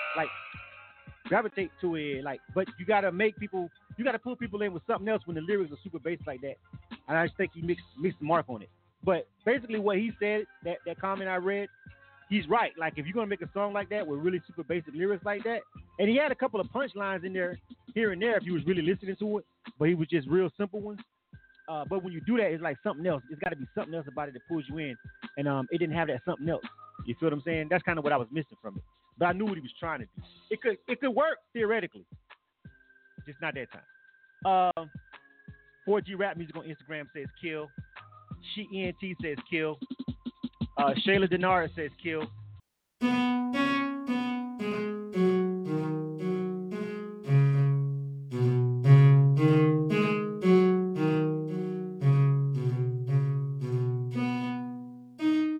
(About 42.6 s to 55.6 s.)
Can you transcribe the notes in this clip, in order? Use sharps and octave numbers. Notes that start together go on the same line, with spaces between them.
B3
C#4
B3
G#3
F#3
D#3
F#3
G#3
C#3
B2
C#3
D#3
G#3
F#3
D#3
F#3
C#3
B2
C#3
B2
B3
D#4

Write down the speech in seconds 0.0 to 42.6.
like gravitate to it. Like, but you gotta make people, you gotta pull people in with something else when the lyrics are super basic like that. And I just think he mixed mixed the mark on it. But basically, what he said, that that comment I read, he's right. Like, if you're gonna make a song like that with really super basic lyrics like that, and he had a couple of punchlines in there here and there if you was really listening to it, but he was just real simple ones. Uh, but when you do that, it's like something else. It's got to be something else about it that pulls you in, and um, it didn't have that something else. You feel what I'm saying? That's kind of what I was missing from it. But I knew what he was trying to do. It could it could work theoretically, just not that time. Um, 4G rap music on Instagram says kill. She ENT says kill. Uh, Shayla Denard says kill.